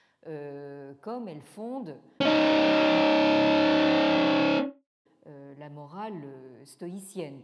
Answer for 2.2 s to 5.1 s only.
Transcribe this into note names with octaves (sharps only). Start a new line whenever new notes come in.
C#4 D#4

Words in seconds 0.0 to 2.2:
euh, comme elle fonde